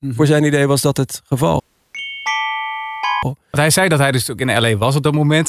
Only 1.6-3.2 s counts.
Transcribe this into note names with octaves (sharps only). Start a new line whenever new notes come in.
C#7 F7 G7
A5 D6 B6 C#7 D7 G7
G#5 B5 C6 G#6 C#7 G7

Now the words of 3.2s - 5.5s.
Want hij zei dat hij dus ook in LA was op dat moment.